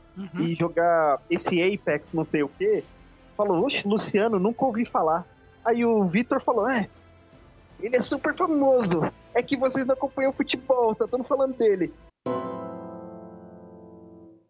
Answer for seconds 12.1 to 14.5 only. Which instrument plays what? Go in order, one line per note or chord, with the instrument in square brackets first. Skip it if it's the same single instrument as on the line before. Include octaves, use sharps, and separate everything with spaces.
[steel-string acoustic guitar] F2 A2 F#3 B4 C5 E5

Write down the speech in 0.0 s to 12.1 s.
Uhum. E jogar esse Apex, não sei o quê, falou: Oxe, Luciano, nunca ouvi falar. Aí o Vitor falou: É, ele é super famoso. É que vocês não acompanham futebol, tá todo falando dele.